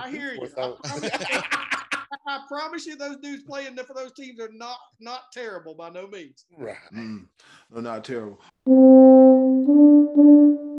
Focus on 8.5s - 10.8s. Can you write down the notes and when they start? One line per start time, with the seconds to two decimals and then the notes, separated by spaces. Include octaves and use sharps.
8.68 C4
9.67 D4
10.16 D4